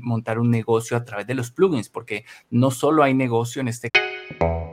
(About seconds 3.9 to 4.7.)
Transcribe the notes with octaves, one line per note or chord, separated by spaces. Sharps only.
F#4 G#4 D#5 F#5
E2